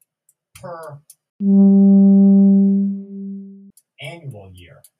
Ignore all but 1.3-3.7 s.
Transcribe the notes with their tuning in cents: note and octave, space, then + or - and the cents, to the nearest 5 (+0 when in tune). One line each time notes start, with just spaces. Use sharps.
G3 +5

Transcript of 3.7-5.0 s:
annual year,